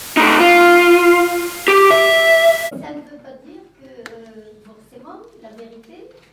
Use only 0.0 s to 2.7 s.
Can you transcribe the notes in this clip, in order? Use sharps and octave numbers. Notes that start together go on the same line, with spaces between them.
A3 D#4
F4
G4
E5